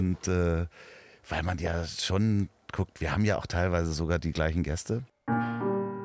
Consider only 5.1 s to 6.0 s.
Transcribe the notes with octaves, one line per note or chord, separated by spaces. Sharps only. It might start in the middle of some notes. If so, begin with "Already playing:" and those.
A#2
G3